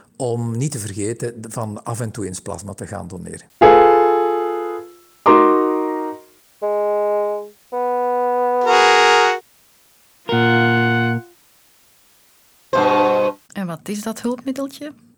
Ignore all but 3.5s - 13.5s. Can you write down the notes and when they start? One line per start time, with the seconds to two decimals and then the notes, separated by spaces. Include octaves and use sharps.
3.61 F4 G#4 A4 B4
5.26 D#4 F#4 A#4 A#5 C6 D6
6.62 G#3
7.73 B3
8.64 F#4 G#4 A#4
10.29 A#2 F4 A#4 F#5
12.73 G2 B2 C5